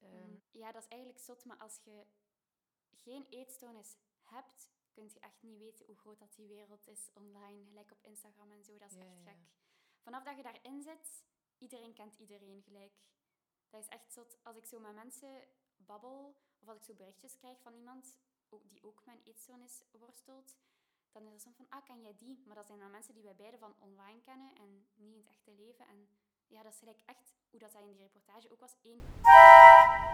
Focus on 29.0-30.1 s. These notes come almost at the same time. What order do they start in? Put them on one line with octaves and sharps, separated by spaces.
A#5 G5 B5 E5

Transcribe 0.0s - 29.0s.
Ehm, Mm, ja, dat is eigenlijk zot, maar als je geen eetstoornis hebt, kun je echt niet weten hoe groot dat die wereld is online, gelijk op Instagram en zo. Dat is Ja, echt ja. gek. Vanaf dat je daarin zit, iedereen kent iedereen gelijk. Dat is echt zot. Als ik zo met mensen babbel, of als ik zo berichtjes krijg van iemand die ook met een eetstoornis worstelt, dan is het soms van, ah, ken jij die? Maar dat zijn dan mensen die wij beiden van online kennen en niet in het echte leven. En ja, dat is gelijk echt, hoe dat, dat in die reportage ook was, één